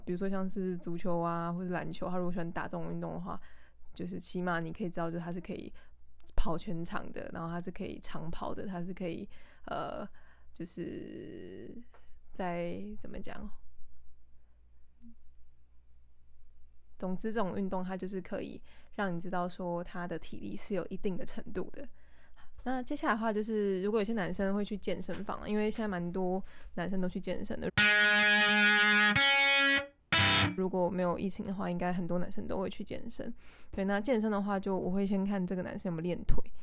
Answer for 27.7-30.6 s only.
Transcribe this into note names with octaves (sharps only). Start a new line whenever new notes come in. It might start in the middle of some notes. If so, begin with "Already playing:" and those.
G#3
C#4
G2 E4